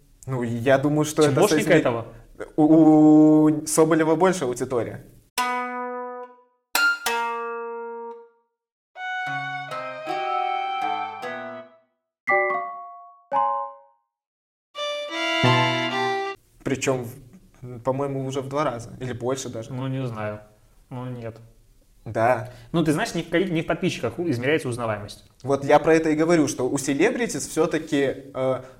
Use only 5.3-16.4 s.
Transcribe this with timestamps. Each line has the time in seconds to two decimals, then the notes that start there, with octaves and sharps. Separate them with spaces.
5.38 B3
6.75 F6
7.06 A#3
8.97 F#5
9.26 C#3
9.71 C3 C4 D#5
10.07 E4 F#4 G4 F#5 G5 E6
10.81 G#2 A4
11.22 A#2 B3 E5
12.27 F#4 D5 G5 D6 B6 C7
12.50 F5 C#6
13.32 C#5 G#5 A#5 C6
14.76 D5
15.10 E4 F5
15.43 B2 A5 C6
15.91 G4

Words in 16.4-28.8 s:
Причем, по-моему, уже в два раза. Или больше даже. Ну, не знаю. Ну, нет. Да. Ну, ты знаешь, не в, не в подписчиках измеряется узнаваемость. Вот я про это и говорю, что у селебритис все-таки э,